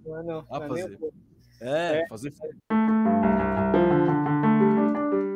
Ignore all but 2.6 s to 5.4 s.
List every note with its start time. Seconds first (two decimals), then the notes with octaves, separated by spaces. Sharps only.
2.70 A3
2.88 A3
3.05 G2
3.23 C2
3.39 C2
3.57 C2
3.74 F3
3.91 D3
4.08 D3
4.26 D3
4.43 A3
4.60 G3
4.77 D4
4.95 D4
5.12 G3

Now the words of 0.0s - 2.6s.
Não, é não, não é fazer. É, é, fazer.